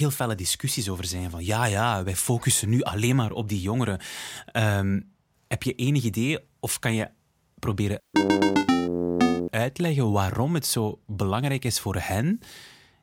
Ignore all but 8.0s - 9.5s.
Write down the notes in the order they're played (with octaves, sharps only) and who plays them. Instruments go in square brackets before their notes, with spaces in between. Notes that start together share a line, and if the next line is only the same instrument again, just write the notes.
[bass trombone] G2 [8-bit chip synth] D#4
[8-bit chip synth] D#4
D#4
D4
[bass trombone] F2 [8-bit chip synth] C4
[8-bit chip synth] B3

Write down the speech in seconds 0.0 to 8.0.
heel felle discussies over zijn. Van ja, ja, wij focussen nu alleen maar op die jongeren. Um, heb je enig idee of kan je proberen